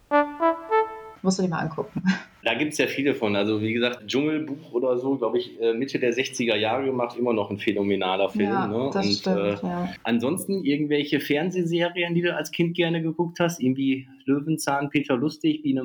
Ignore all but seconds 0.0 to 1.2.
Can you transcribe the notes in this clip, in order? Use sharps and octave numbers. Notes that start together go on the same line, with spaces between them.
D4
E4
A4